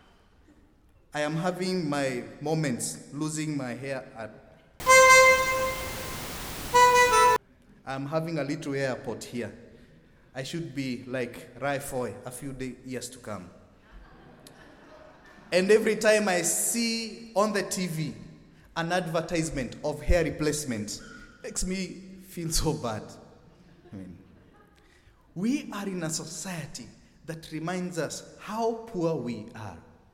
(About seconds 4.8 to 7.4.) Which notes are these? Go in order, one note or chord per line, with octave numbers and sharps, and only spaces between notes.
C5
C5
B4
B4
A4